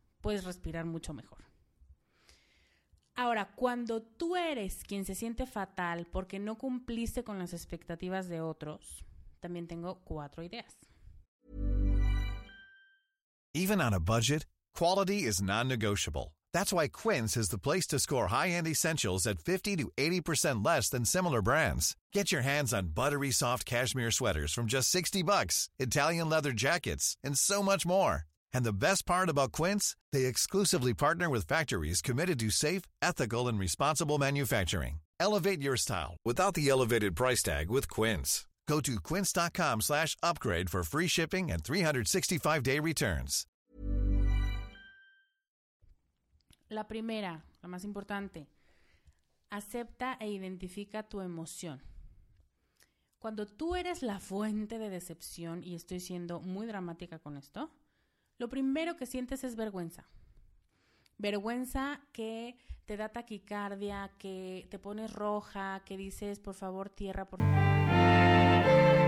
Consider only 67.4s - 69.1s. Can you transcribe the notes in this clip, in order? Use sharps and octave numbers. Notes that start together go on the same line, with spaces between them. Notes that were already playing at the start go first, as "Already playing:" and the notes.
Already playing: G2 D3 A3
G4
G2 F3 C4 D#4 F4 A4
D3 F3 A3 D4 A4 C5